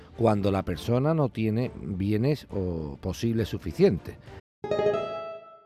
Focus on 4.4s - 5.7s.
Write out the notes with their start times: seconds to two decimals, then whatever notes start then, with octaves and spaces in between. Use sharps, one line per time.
4.64 G#4
4.71 D#5
4.79 G#4
4.86 D#5
4.94 E5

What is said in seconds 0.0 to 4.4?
cuando la persona no tiene bienes o posibles suficientes.